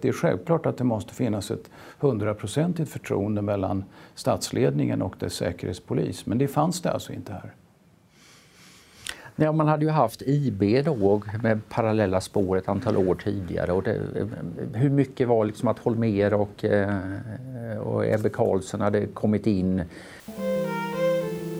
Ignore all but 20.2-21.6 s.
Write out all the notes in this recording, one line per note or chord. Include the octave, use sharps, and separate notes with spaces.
A3
G3 C5
G3
E3
A#4
E3 C5
F3 A4
E3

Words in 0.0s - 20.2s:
Det är självklart att det måste finnas ett hundraprocentigt förtroende mellan statsledningen och dess säkerhetspolis. Men det fanns det alltså inte här. Ja, man hade ju haft IB då med parallella spår ett antal år tidigare. Och det, hur mycket var liksom att Holmer och, eh, och Ebbe Carlsson hade kommit in